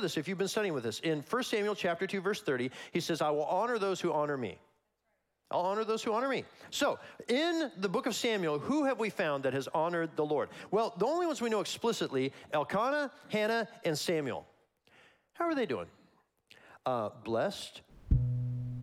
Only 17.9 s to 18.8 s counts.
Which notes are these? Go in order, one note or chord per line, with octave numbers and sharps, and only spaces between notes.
B2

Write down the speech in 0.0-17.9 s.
this if you've been studying with us, in 1 Samuel chapter 2, verse 30, he says, I will honor those who honor me. I'll honor those who honor me. So, in the book of Samuel, who have we found that has honored the Lord? Well, the only ones we know explicitly Elkanah, Hannah, and Samuel. How are they doing? Uh, blessed,